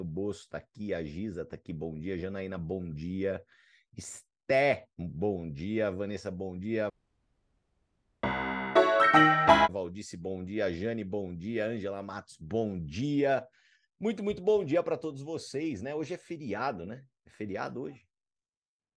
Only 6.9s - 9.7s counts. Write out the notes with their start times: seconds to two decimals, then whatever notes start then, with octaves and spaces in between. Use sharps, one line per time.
8.23 C2
8.75 E4 F#4 A4 C#5
9.00 E6 G6 A#6 C#7
9.13 D#3 G5 E6 A#6 F#7
9.47 C#2 E4 G#5 B5